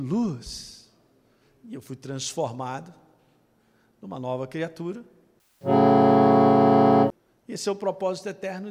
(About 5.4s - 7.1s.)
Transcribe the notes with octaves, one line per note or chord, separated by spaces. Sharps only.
A2 C#3 F#3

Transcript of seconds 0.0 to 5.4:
luz, e eu fui transformado numa nova criatura.